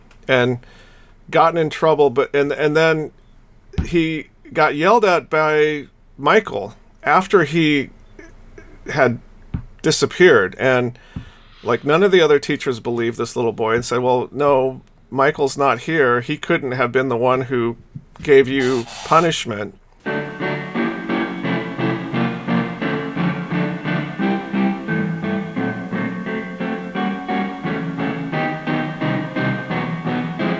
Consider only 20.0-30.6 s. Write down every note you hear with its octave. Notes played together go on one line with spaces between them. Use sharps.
D3 F#3 A3 D4 F#4
D3 F#3 A3 D4 F#4
F#3 A#3 C#4 E4 G4
F#3 A#3 C#4 E4 G4
C3 F3 A3 C#4 E4
C3 F3 A3 C#4 E4
C3 F3 A#3 D4 F4
C3 F3 A#3 D4 F4
F2 D3 F3 A3 C#4
F2 D3 F3 A3 C#4
D3 F3 A3 D4
D3 F3 A3 D4
G3 C4 E4 G4
G3 C4 E4 G4
G2 E3 A3
G2 E3 A3
A#2 F#3 A3 C4
A#2 F#3 A3 C4
F#3 A3 C4
F#3 A3 C4
G3 A#3 C#4 F#4
G3 A#3 C#4 F#4
E2 C#3 F#3 A3 C#4
E2 C#3 F#3 A3 C#4
D#3 F#3 B3 D#4 G4
D#3 F#3 B3 D#4 G4
C3 D#3 G3 C4 D#4
C3 D#3 G3 C4 D#4
E2 B2 F#3 B3
E2 B2 F#3 B3
F3 G#3 C4 E4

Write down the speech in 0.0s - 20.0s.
and gotten in trouble but and and then he got yelled at by Michael after he had disappeared and like none of the other teachers believed this little boy and said well no Michael's not here. He couldn't have been the one who gave you punishment